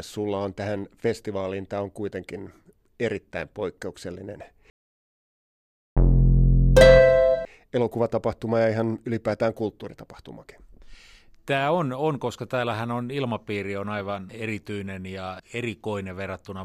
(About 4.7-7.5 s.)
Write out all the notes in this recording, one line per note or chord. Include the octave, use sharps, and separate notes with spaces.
F1
C5 E5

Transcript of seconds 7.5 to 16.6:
elokuvatapahtuma ja ihan ylipäätään kulttuuritapahtumakin. Tämä on, on, koska täällähän on ilmapiiri on aivan erityinen ja erikoinen verrattuna